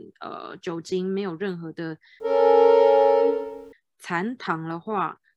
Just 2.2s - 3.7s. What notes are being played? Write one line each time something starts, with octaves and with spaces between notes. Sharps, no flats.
C#4 A4 A#4